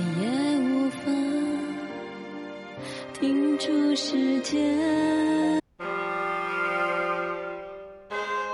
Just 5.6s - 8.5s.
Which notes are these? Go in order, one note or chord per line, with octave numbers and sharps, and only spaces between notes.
F3 G3
G#3 C5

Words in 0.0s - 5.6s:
也无法停住时间。